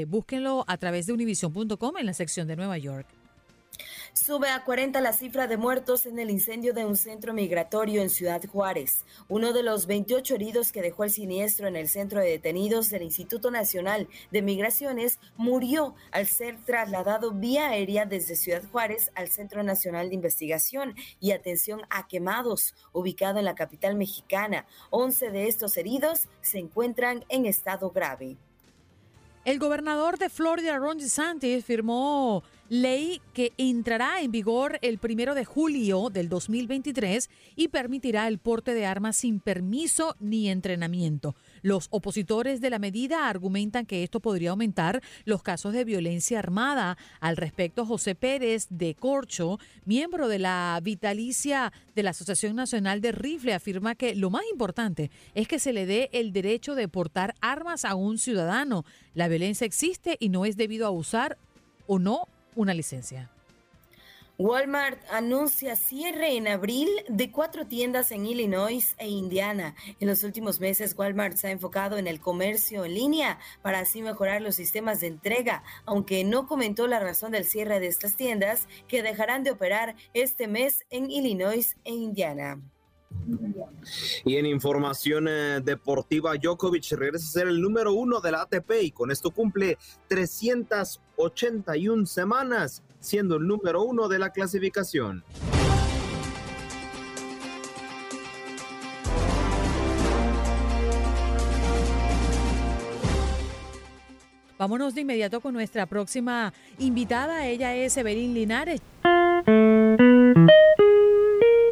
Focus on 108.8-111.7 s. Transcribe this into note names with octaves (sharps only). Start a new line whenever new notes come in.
F4
A3
B3
E3
D#5
G#4
A#4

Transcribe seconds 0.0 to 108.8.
Búsquenlo a través de univision.com en la sección de Nueva York. Sube a 40 la cifra de muertos en el incendio de un centro migratorio en Ciudad Juárez. Uno de los 28 heridos que dejó el siniestro en el centro de detenidos del Instituto Nacional de Migraciones murió al ser trasladado vía aérea desde Ciudad Juárez al Centro Nacional de Investigación y Atención a Quemados, ubicado en la capital mexicana. 11 de estos heridos se encuentran en estado grave. El gobernador de Florida, Ron DeSantis, firmó ley que entrará en vigor el primero de julio del 2023 y permitirá el porte de armas sin permiso ni entrenamiento. Los opositores de la medida argumentan que esto podría aumentar los casos de violencia armada. Al respecto, José Pérez de Corcho, miembro de la vitalicia de la Asociación Nacional de Rifle, afirma que lo más importante es que se le dé el derecho de portar armas a un ciudadano. La violencia existe y no es debido a usar o no una licencia. Walmart anuncia cierre en abril de cuatro tiendas en Illinois e Indiana. En los últimos meses, Walmart se ha enfocado en el comercio en línea para así mejorar los sistemas de entrega, aunque no comentó la razón del cierre de estas tiendas que dejarán de operar este mes en Illinois e Indiana. Y en información eh, deportiva, Djokovic regresa a ser el número uno de la ATP y con esto cumple 381 semanas siendo el número uno de la clasificación. Vámonos de inmediato con nuestra próxima invitada. Ella es Evelyn Linares.